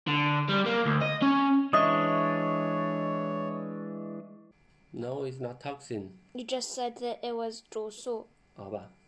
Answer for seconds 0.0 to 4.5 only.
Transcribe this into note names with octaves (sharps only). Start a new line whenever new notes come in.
D3
G3
A#3
D2
D#5
C#4
E3 G#3 D4 C#5 D#5 E5 C#6 D#6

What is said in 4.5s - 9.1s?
No, it's not toxin. You just said that it was 毒素.好吧，